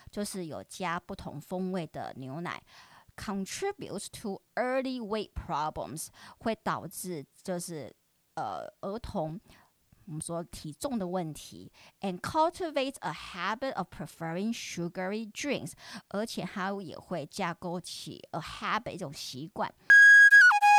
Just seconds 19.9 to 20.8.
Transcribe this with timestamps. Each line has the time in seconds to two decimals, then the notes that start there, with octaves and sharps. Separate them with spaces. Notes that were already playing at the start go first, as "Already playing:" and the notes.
Already playing: G#6
20.31 G#6
20.42 F#6
20.51 G#5
20.62 G#5